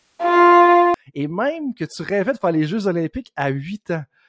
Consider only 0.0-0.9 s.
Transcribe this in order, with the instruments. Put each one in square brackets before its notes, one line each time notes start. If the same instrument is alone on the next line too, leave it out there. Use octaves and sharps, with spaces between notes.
[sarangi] F4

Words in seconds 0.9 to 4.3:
et même que tu rêvais de faire les Jeux olympiques à 8 ans.